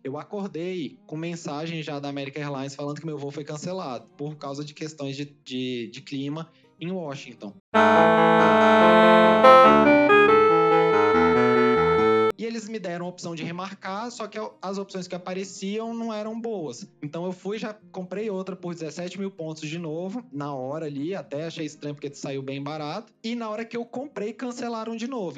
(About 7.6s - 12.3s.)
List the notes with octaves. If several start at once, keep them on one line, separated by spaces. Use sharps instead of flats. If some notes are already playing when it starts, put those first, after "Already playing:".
G#2 A3
E3
E3
G#2
G#2
F3
F3
G#2
F3 C4
D2 A3
C3 D4
D2 G#4
G#2 A4
E3
E3
G#2
E2
B2
B2
E2
A2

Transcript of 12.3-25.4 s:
E eles me deram a opção de remarcar, só que as opções que apareciam não eram boas. Então eu fui, já comprei outra por 17 mil pontos de novo, na hora ali, até achei estranho porque saiu bem barato. E na hora que eu comprei, cancelaram de novo.